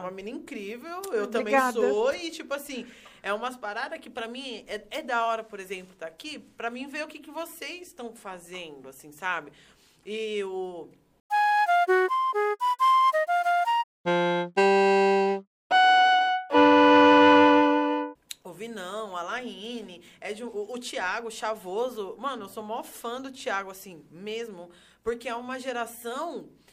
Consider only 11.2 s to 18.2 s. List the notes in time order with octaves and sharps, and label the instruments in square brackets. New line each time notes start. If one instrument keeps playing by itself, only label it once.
[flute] G#5
F5
F#4
C6
G#4
B5
C6
D#5
F5
F5
A#5
[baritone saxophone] F3
G3
[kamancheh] F#5
D4 B4